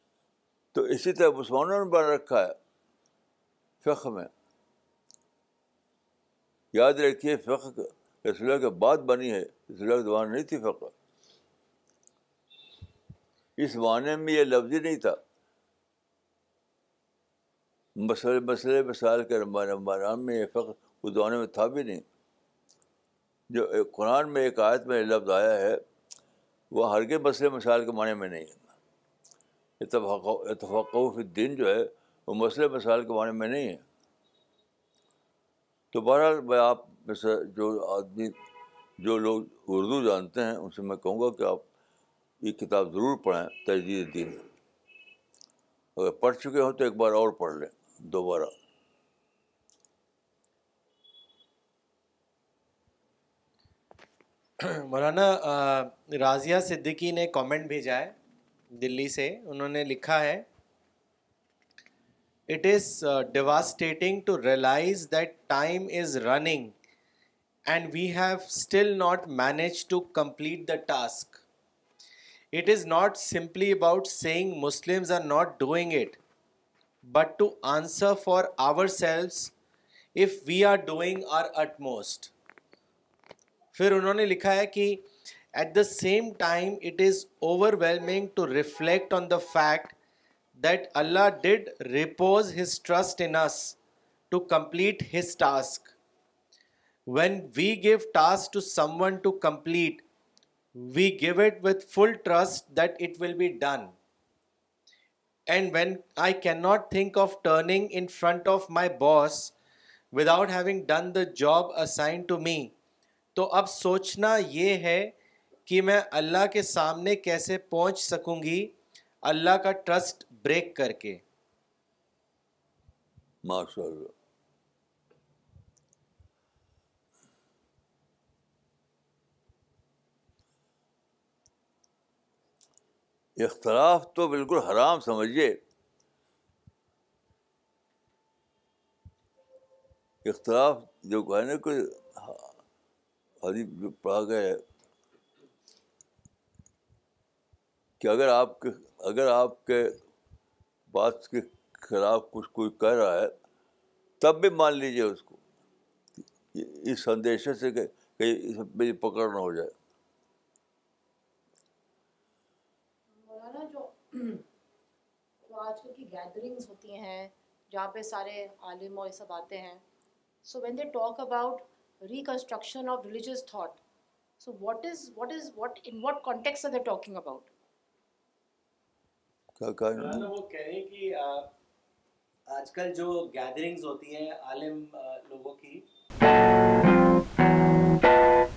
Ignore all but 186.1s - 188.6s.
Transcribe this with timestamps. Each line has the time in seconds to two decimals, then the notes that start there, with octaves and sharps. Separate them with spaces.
186.22 A#2 F#3 A4 D#5 F#5 A5
186.83 F3 G3 C4 F4
187.39 E2 F#3
188.03 F4 B4 D#5 A5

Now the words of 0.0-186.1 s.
تو اسی طرح مسلمانوں نے بنا رکھا ہے فخر میں یاد رکھیے رسول کے بعد بنی ہے رسول کے زبان نہیں تھی فخر اس معنی میں یہ لفظ ہی نہیں تھا مسئلے مسئلے مسائل کے رمبان رمبان میں یہ فخر اس دورے میں تھا بھی نہیں جو قرآن میں ایک آیت میں لفظ آیا ہے وہ ہر کے مسئلے مسائل کے معنی میں نہیں ہے اتفاق دین جو ہے وہ مسئلے مسائل کے معنی میں نہیں ہے تو بہرحال میں آپ سے جو آدمی جو لوگ اردو جانتے ہیں ان سے میں کہوں گا کہ آپ یہ کتاب ضرور پڑھیں تجدید دین اگر پڑھ چکے ہوں تو ایک بار اور پڑھ لیں دوبارہ مولانا راضیہ صدیقی نے کامنٹ بھیجا ہے دلی سے انہوں نے لکھا ہے it is devastating to realize that time is running and we have still not manage to complete the task it is not simply about seeing Muslims are not doing it but to answer for ourselves if we are doing our utmost پھر انہوں نے لکھا ہے کہ at the same time it is overwhelming to reflect on the fact that Allah did repose his trust in complete his task when we give task to someone to complete we give it with full trust that it will be done and when I can not think of turning in front of my boss without having done the job assign to me تو اب سوچنا یہ ہے کہ میں اللہ کے سامنے کیسے پہنچ سکوں گی اللہ کا ٹرسٹ بریک کر کے ماشاء اللہ اختلاف تو بالکل حرام سمجھیے اختلاف جو کہ نا کوئی جو پڑھا گئے کہ اگر آپ کے اگر آپ کے بات کے خلاف کچھ کوئی کہہ رہا ہے تب بھی مان لیجیے اس کو اس اندیشے سے کہیں میری پکڑ نہ ہو جائے تو آج کل کی گیدرنگز ہوتی ہیں جہاں پہ سارے عالم اور یہ سب آتے ہیں so when they talk about reconstruction of religious thought so what is what is what in what context are they talking about وہ کہہ رہے ہیں کہ آج کل جو گیدرنگز ہوتی ہیں عالم لوگوں کی